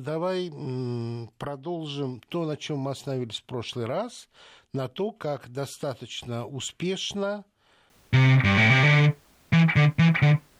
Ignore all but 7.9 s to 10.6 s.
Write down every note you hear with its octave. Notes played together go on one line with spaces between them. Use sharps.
C3
G2
A2
C3
D3
E3
D3
E3
D3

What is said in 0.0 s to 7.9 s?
давай продолжим то, на чем мы остановились в прошлый раз, на то, как достаточно успешно